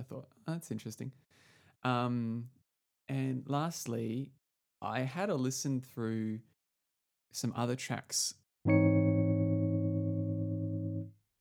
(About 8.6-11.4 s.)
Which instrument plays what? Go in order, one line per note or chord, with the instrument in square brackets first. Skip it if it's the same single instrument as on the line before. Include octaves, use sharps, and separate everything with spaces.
[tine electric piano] G#2 E3 C4 D#4 C#5 C#7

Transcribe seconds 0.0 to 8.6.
I thought oh, that's interesting. Um. And lastly, I had a listen through some other tracks